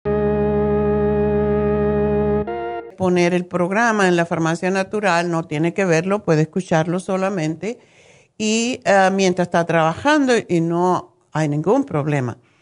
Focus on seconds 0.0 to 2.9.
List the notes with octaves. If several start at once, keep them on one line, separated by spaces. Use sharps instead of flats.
D2 G#3 G#4 D#5
F4 A#4 F5